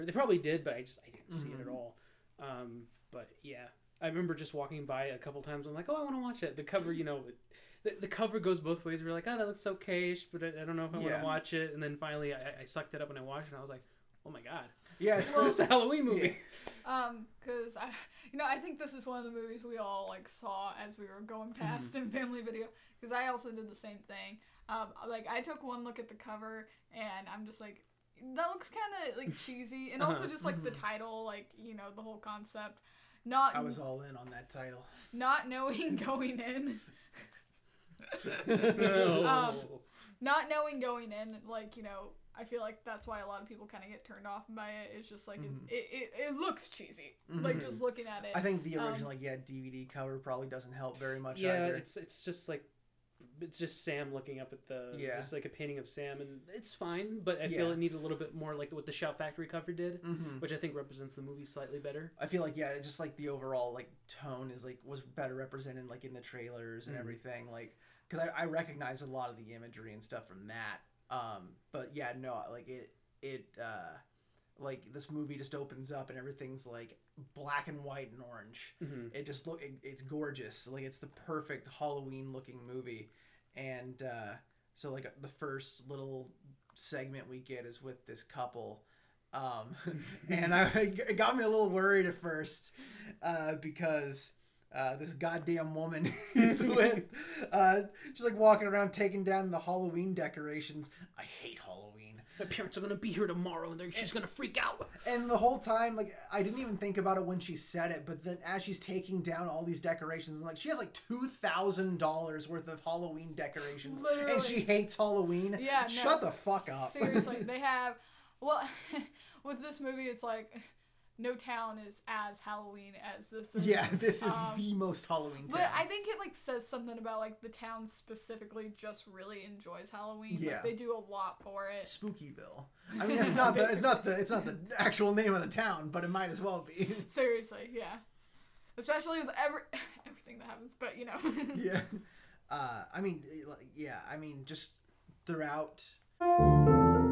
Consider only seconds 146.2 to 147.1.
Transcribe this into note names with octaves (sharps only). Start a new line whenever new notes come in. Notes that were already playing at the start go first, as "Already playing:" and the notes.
Already playing: F4
D2 D3 F3
E2 C3 F3 A4
C3 A#4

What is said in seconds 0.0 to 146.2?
They probably did, but I just I didn't see it Mm-hmm. at all. Um, but yeah, I remember just walking by a couple times. I'm like, oh, I want to watch it. The cover, you know, the, the cover goes both ways. We're like, oh, that looks okay, but I, I don't know if I want to watch it. And then finally, I, I sucked it up and I watched it. and I was like, oh my god, Yeah, it's this the, a Halloween movie. Um, cause I, you know, I think this is one of the movies we all like saw as we were going past in family video. Cause I also did the same thing. Um, like I took one look at the cover and I'm just like, that looks kind of like cheesy, and also Uh-huh. just like the title, like you know the whole concept. Not I was all in on that title. not knowing going in, No. Um, not knowing going in, like you know, I feel like that's why a lot of people kind of get turned off by it. It's just like Mhm. it, it, it, it looks cheesy, like just looking at it. I think the Um, original, like, yeah, DVD cover probably doesn't help very much yeah, either. it's it's just like it's just Sam looking up at the Yeah. just like a painting of Sam, and it's fine. But I Yeah. feel it needed a little bit more like what the Shout Factory cover did, hmm which I think represents the movie slightly better. I feel like yeah, just like the overall like tone is like was better represented like in the trailers and Mhm. everything. Like because I, I recognize a lot of the imagery and stuff from that. Um, but yeah, no, like it it uh, like this movie just opens up and everything's like black and white and orange. hmm It just look it, it's gorgeous. Like it's the perfect Halloween looking movie, and uh, so like the first little segment we get is with this couple. Um, and I, it got me a little worried at first uh, because uh, this goddamn woman is with. Uh, she's like walking around taking down the Halloween decorations. I hate Halloween. My parents are gonna be here tomorrow, and they're, she's gonna freak out. And the whole time, like, I didn't even think about it when she said it, but then as she's taking down all these decorations, I'm like, she has like two thousand dollars worth of Halloween decorations, and she hates Halloween. Yeah, no. shut the fuck up. Seriously, they have. Well, with this movie, it's like no town is as Halloween as this is. yeah, this is Um, the most Halloween. But. I think it like says something about like the town specifically just really enjoys Halloween. Yeah. Like they do a lot for it. Spookyville. I mean, it's not the it's not the it's not the actual name of the town, but it might as well be. Seriously, yeah. Especially with every everything that happens, but you know. yeah. Uh, I mean, like, yeah. I mean, just throughout